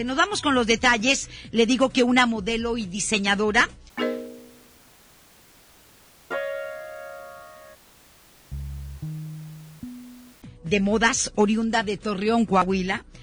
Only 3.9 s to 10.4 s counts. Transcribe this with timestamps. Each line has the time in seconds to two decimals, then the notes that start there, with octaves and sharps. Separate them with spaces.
3.97 B3 D#4 G#4 A#4 C5 D#5
6.30 C#5 D#5 F5
8.52 C#2
9.02 D#3
9.83 B3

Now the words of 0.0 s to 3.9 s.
Nos vamos con los detalles. Le digo que una modelo y diseñadora